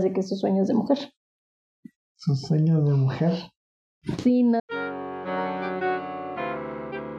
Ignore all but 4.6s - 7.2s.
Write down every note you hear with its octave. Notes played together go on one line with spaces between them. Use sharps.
F#2 C#3 F#3 A#4
F#2 D3 F#3
A#4
A4
G4
F#2 D3 F#3 F#4
D2 C3 E3 F4
D2 C3 E3 G4